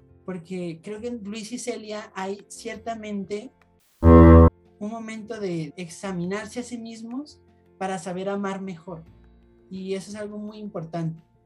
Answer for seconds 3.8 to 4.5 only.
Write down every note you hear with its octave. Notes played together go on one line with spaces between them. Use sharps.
E2